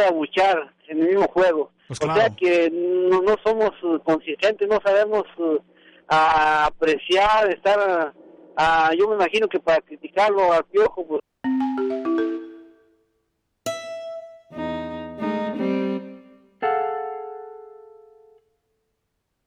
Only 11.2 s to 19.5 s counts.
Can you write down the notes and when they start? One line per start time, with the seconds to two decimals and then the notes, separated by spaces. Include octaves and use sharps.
11.44 C4
11.60 G#5
11.78 G4
11.90 E5
12.05 E4
12.18 A4
13.66 E5
14.52 E2 D#4
15.19 G#3 A3 D#4
15.56 G3 C4
16.62 G#4 A4 F5 F#5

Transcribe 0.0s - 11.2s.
abuchar en el mismo juego. Pues o sea que no, no somos eh, consistentes, no sabemos a apreciar, estar... ah, yo me imagino que para criticarlo al piojo por